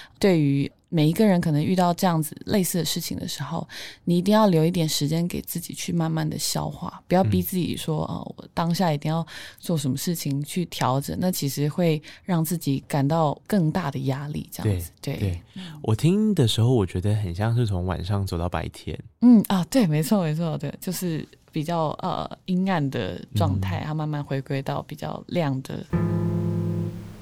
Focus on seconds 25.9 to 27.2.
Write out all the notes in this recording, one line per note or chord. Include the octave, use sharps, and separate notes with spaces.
G#2 C#3 E3 F3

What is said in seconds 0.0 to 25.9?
对于。每一个人可能遇到这样子类似的事情的时候，你一定要留一点时间给自己去慢慢的消化，不要逼自己说啊、嗯哦，我当下一定要做什么事情去调整，那其实会让自己感到更大的压力。这样子，对，对我听的时候，我觉得很像是从晚上走到白天。嗯啊，对，没错没错，对，就是比较呃阴暗的状态，它、嗯、慢慢回归到比较亮的。